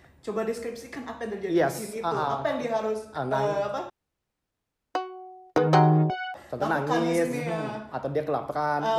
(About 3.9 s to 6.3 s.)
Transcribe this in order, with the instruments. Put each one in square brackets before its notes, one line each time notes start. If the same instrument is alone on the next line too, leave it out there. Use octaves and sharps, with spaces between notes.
[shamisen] F#4
[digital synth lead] D#3 [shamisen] G#3 B3
[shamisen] F#3 G#3 G4
[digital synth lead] F#5